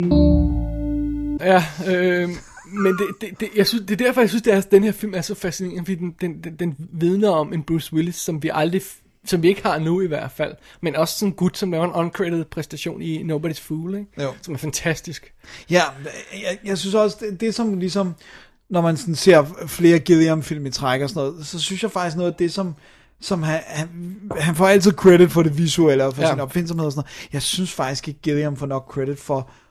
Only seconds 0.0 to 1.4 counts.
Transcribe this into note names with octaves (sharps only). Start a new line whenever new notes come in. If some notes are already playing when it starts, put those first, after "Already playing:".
Already playing: F3
D2 D4
A1
A1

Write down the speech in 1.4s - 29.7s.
Ja, øh, men det, det, det, jeg synes, det er derfor, jeg synes, at den her film er så fascinerende, fordi den, den, den, den vidner om en Bruce Willis, som vi aldrig, som vi ikke har nu i hvert fald, men også sådan en gut, som laver en uncredited præstation i Nobody's Fool, ikke? Jo. som er fantastisk. Ja, jeg, jeg synes også, det, det er som ligesom, når man sådan ser flere Gilliam-film i træk og sådan noget, så synes jeg faktisk noget af det, som, som han, han, han får altid credit for det visuelle og for Ja. sin opfindsomhed og sådan noget. Jeg synes faktisk ikke, Gilliam får nok credit for,